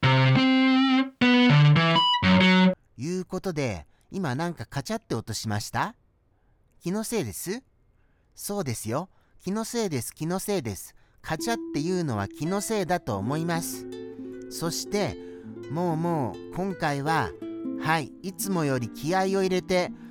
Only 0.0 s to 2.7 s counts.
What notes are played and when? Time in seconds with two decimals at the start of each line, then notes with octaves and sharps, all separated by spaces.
0.04 C3
0.36 C4
1.22 B3
1.50 D3
1.76 E3
1.96 B5
2.23 F#2
2.41 F#3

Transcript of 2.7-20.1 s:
いうことで、今なんかカチャって音しました？気のせいです？そうですよ。気のせいです、気のせいです。カチャっていうのは気のせいだと思います。そして、もうもう今回は、はい、いつもより気合を入れて、